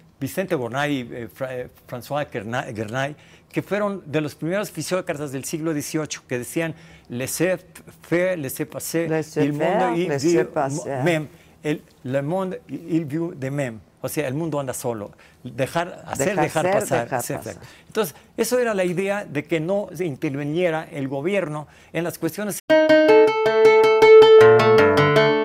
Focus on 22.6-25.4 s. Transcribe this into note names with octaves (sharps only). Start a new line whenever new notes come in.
D#4
D#4
A4
A4
A3
A4
A4
A4
A4
A#2
A3
G2
D3
A3